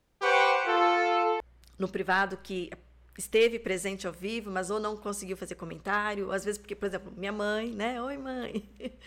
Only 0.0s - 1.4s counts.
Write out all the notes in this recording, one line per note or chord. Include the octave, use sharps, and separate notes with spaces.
G4 B4 C5 F#5 G5 C#6
F4 A4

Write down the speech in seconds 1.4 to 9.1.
no privado que esteve presente ao vivo, mas ou não conseguiu fazer comentário, às vezes porque, por exemplo, minha mãe, né? Oi, mãe,